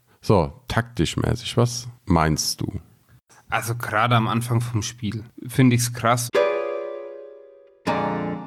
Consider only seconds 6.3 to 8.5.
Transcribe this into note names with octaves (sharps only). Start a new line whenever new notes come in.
F4 G4 G#4 B4 C#5 D5
F2 A#2 D3 G#3 G#5 A#5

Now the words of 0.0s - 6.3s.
so, taktisch mäßig, was meinst du? Also gerade am Anfang vom Spiel finde ich es krass.